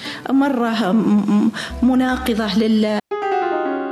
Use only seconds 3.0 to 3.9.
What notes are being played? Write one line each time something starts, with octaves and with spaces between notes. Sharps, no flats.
G#4
G4
F#4
F4
D#4
C#4